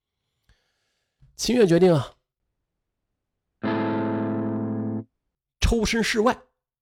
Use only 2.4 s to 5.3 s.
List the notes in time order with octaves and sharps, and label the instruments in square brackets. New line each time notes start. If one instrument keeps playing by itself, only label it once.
[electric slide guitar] A2 G#3 C4 D4 E4 A4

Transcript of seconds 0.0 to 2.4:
秦月决定啊，